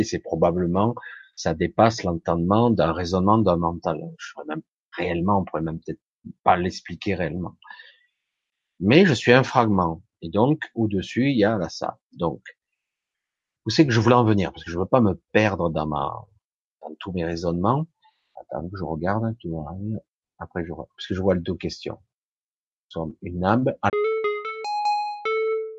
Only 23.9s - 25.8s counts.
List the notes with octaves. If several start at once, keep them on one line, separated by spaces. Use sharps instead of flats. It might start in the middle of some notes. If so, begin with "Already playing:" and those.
G#4
A4
G#4
A4
G#5
G#5
A4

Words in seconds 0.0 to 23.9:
et c'est probablement ça dépasse l'entendement d'un raisonnement d'un mental. Je même réellement, on pourrait même peut-être pas l'expliquer réellement. Mais je suis un fragment et donc au-dessus il y a ça. Donc où c'est que je voulais en venir? Parce que je veux pas me perdre dans ma dans tous mes raisonnements. Attends je regarde tout après je parce que je vois deux questions. Nous sommes une âme à